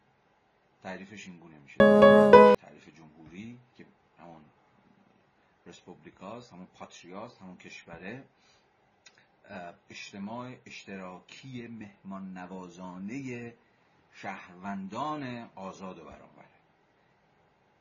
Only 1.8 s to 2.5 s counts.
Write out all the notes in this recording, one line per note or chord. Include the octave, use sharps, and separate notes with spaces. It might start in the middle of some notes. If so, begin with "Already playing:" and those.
Already playing: G#3 C#5
C#5
B4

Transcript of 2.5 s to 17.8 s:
تعریف جمهوری که همون رسپوبلیکاست همون پاتریاست همون کشوره. اجتماع اشتراکی مهمان نوازانه شهروندان آزاد و برابره